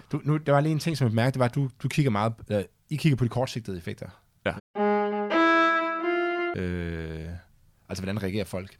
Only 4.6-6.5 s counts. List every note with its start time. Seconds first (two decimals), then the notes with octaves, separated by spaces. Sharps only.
4.77 G#3
5.30 E4
6.01 F4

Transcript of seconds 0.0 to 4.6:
Du, nu, der var lige en ting, som jeg mærkede, det var, at du, du kigger meget, øh, I kigger på de kortsigtede effekter. Ja.